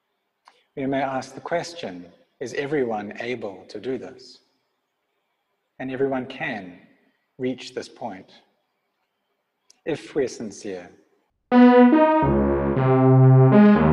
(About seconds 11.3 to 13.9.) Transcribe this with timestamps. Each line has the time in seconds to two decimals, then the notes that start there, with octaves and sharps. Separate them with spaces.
11.52 B3
11.92 D#4
12.22 C#2
12.76 C3
13.52 G#3
13.75 D#2